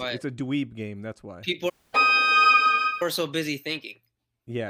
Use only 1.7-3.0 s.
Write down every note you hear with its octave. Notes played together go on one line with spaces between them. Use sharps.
D#6 G6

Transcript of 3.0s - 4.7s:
are so busy thinking Yeah,